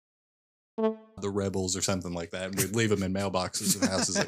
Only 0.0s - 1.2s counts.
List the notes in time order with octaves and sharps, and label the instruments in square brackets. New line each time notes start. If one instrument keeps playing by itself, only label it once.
[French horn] A3